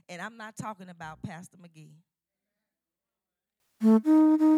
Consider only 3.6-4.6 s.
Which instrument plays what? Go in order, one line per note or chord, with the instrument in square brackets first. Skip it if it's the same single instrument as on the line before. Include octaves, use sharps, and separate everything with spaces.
[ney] A3
D#4
D#4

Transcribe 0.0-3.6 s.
And I'm not talking about Pastor McGee.